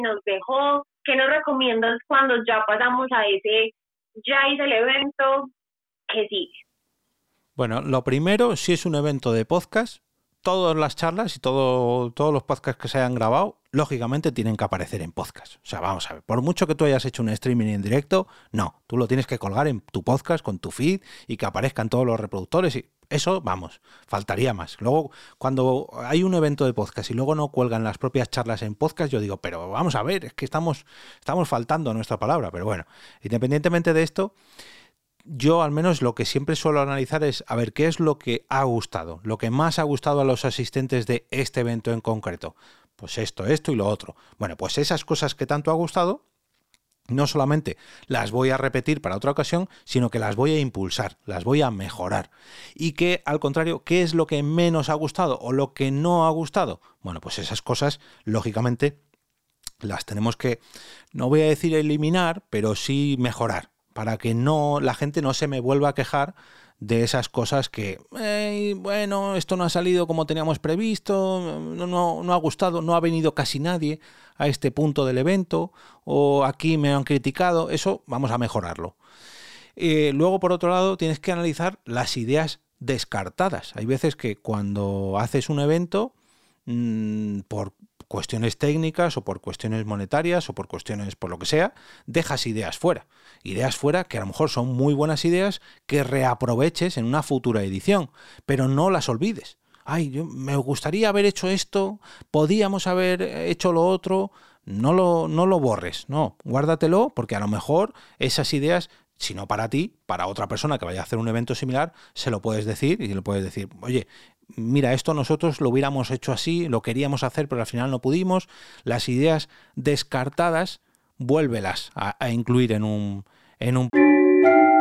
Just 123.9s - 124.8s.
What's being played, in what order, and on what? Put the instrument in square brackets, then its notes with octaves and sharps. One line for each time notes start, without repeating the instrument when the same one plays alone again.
[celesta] D4 F#4 C#5 A6 B6 D7
D#4 E5 G5 F6 C7